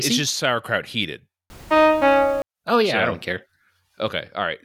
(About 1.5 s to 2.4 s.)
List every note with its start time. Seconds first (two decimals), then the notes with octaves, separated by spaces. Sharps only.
1.71 D#4
2.02 C#4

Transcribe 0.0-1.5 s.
It's just sauerkraut heated.